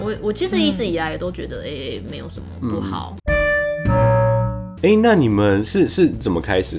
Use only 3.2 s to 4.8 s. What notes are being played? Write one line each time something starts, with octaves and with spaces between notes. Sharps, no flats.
D#3 D5
A#1 F#3